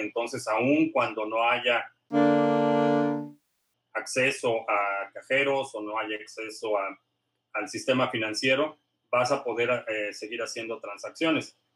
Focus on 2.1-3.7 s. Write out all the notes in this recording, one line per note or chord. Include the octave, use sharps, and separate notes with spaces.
D3 A#3 D4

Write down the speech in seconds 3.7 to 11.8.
acceso a cajeros o no haya acceso al sistema financiero, vas a poder eh, seguir haciendo transacciones.